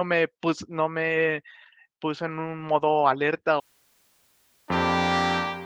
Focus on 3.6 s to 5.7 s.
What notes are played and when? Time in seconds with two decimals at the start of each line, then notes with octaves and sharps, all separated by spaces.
4.70 F2 A#3 D4 G4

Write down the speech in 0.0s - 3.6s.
me, pus, no me puso en un modo alerta